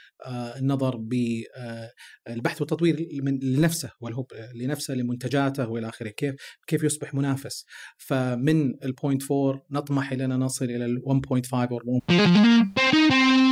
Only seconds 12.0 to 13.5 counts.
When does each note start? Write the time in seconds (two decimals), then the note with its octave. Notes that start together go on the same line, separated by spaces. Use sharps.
12.10 F3
12.18 G#3
12.26 F3
12.35 G#3
12.43 A#3
12.77 C4
12.93 D#4
13.10 C4